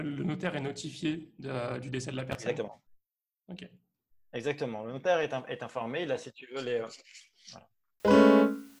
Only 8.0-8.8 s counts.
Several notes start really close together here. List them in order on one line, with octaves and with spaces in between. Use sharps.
G#3 B4 C#4 A3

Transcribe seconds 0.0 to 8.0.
Le, notaire est notifié du décès de la personne. Exactement. Ok. Exactement. Le notaire est, est informé. Il a, si tu veux, les. Voilà.